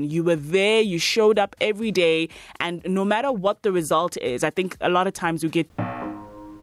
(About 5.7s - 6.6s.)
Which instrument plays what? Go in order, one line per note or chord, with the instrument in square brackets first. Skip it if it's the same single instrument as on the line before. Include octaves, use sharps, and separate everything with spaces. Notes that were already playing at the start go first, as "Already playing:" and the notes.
[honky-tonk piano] B1
G#2